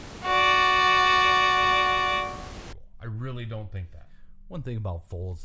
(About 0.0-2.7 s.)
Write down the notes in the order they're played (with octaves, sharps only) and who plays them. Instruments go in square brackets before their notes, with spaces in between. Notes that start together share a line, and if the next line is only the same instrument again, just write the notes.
[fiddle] F#4 D5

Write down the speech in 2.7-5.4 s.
Bowl. I really don't think that. One thing about Foles,